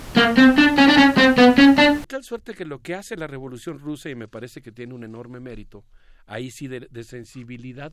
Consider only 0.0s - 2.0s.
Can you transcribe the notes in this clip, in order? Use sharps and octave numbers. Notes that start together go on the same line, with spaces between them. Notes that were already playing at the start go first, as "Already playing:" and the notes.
A#3
C4
D4
C#4
D4
C#4
C4
B3
C#4
D4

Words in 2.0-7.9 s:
tal suerte que lo que hace la revolución rusa, y me parece que tiene un enorme mérito, ahí sí de, sensibilidad